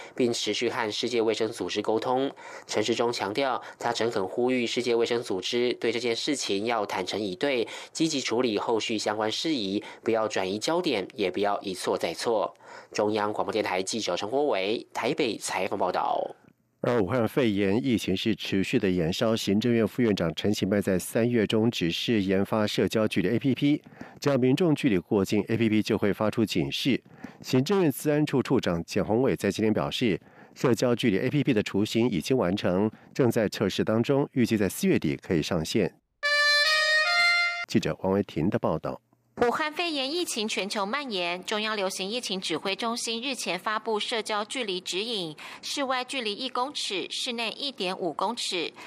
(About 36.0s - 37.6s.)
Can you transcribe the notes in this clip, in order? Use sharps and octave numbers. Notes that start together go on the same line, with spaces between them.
D5
D#5
F5